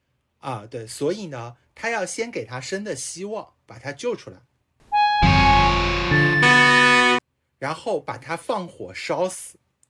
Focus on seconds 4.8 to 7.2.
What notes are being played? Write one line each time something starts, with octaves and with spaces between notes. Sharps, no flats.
G#5
G1 F2 F3 C#5
D3 A6
B3 F#4